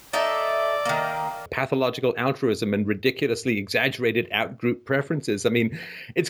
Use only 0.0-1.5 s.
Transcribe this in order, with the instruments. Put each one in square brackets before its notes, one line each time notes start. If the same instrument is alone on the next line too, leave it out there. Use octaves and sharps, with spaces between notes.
[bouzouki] D#4 A4 E5 [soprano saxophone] D5
[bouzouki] D#3 A#3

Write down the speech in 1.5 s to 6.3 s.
pathological altruism and ridiculously exaggerated outgroup preferences. I mean, it's